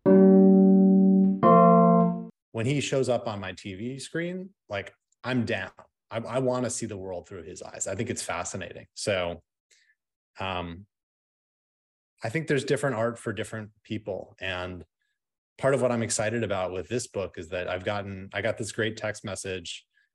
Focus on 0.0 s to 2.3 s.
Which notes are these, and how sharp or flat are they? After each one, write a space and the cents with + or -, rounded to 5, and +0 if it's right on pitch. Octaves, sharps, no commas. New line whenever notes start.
G3 -40 A#3 -20 D4 -35
F3 +5 A#3 -45 C6 +0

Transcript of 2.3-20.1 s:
when he shows up on my TV screen, like I'm down. I, I want to see the world through his eyes. I think it's fascinating. So, um, I think there's different art for different people, and part of what I'm excited about with this book is that I've gotten I got this great text message